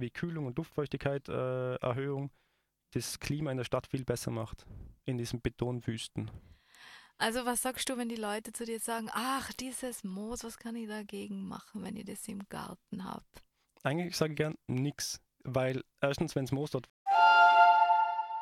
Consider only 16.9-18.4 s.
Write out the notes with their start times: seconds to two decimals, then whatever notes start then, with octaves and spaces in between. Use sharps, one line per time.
17.07 G5
17.14 F5 A5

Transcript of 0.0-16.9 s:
wie Kühlung und Luftfeuchtigkeit äh, Erhöhung das Klima in der Stadt viel besser macht, in diesen Betonwüsten. Also was sagst du, wenn die Leute zu dir sagen, ach, dieses Moos, was kann ich dagegen machen, wenn ihr das im Garten habt? Eigentlich sage ich gern nichts, weil erstens, wenn das Moos dort